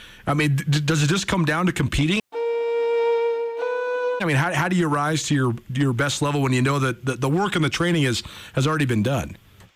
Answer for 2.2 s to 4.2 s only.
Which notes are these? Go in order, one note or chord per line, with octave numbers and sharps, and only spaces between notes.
A#4
B4